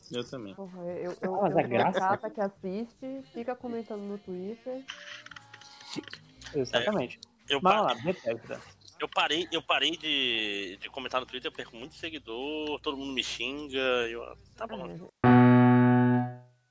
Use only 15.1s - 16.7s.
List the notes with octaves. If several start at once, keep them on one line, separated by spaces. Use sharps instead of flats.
B2 F#5